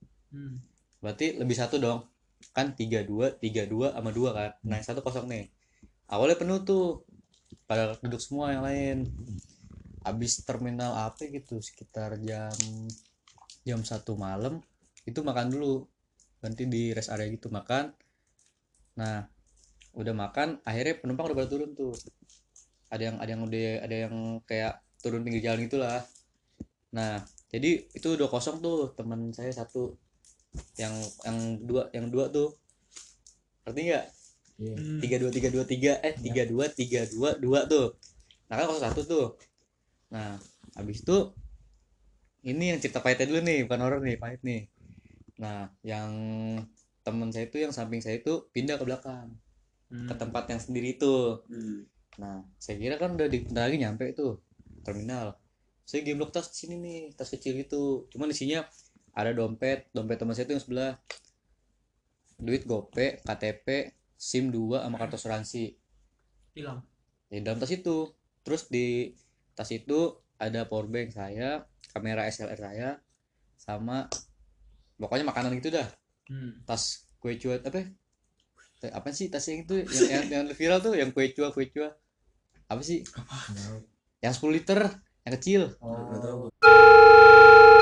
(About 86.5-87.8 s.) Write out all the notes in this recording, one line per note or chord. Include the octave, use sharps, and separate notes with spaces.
A4 A#4 G#5 F6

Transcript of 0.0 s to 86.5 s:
hmm. berarti lebih satu dong. Kan 32 32 sama dua kan. Nah satu kosong nih. Awalnya penuh tuh. Pada duduk semua yang lain. Habis terminal apa gitu sekitar jam jam satu malam itu makan dulu. Nanti di rest area gitu makan. Nah udah makan akhirnya penumpang udah pada turun tuh ada yang ada yang udah ada yang kayak turun pinggir jalan gitulah. Nah jadi itu udah kosong tuh teman saya satu. Yang yang dua yang dua tuh. Ngerti nggak? Iya. Hmm. tiga dua tiga dua tiga. Eh tiga dua tiga dua dua tuh. Nah kan kosong satu tuh. Nah habis itu ini yang cerita pahitnya dulu nih bukan horor nih pahit nih. Nah yang teman saya itu yang samping saya itu pindah ke belakang. Hmm. ke tempat yang sendiri itu nah saya kira kan udah di bentar lagi nyampe tuh terminal. Saya gemblok tas di sini nih tas kecil itu. Cuman isinya ada dompet dompet teman saya itu yang sebelah. Duit gope KTP SIM 2 sama kartu asuransi. Hilang. Di dalam tas itu. Terus di tas itu ada power bank saya kamera SLR saya sama pokoknya makanan gitu dah. Hmm. tas kue cuat apa? Apa sih tas yang itu? Yang, yang, yang viral tuh yang kue cua kue cua apa sih? Yang 10 liter yang kecil. Tahu Oh.